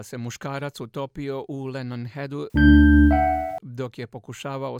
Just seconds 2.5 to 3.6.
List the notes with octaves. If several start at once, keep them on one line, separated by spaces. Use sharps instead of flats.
D2 D4 G6
E5 F#5